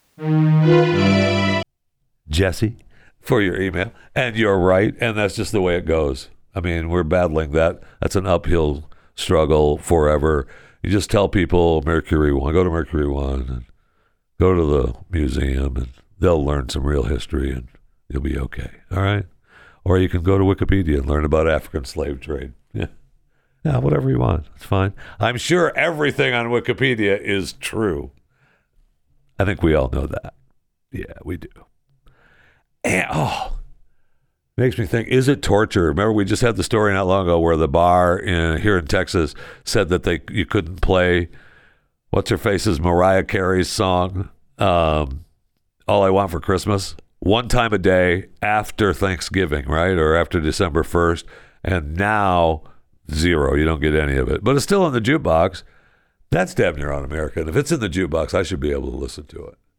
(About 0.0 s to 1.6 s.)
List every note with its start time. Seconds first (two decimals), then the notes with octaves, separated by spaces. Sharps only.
0.17 D#3
0.59 F4 B4
0.90 G2 D5 E5 D6
1.20 E5 B5